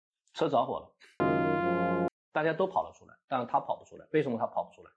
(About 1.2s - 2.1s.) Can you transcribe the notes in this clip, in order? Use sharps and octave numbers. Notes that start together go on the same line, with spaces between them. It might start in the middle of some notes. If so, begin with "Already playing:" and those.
Already playing: F#1 F#2 D#3 G#3 F4
F#2 F3 G#3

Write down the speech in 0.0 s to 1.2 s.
车着火了，